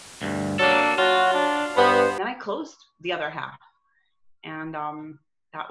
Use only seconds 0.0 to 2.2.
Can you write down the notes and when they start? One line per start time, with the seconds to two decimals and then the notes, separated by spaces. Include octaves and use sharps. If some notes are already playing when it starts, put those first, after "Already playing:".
0.22 D2 G2
0.59 F#3 A#3 D4 A4
0.98 F#3 F4 F#4
1.34 D4
1.77 G2 B3 C5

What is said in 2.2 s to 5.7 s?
then I closed the other half. And um, that